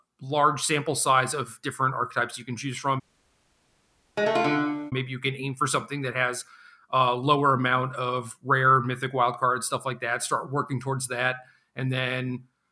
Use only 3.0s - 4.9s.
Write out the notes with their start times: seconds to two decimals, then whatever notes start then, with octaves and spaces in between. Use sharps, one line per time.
4.17 G#3
4.26 A3
4.35 F4
4.44 D3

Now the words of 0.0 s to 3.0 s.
large sample size of different archetypes you can choose from.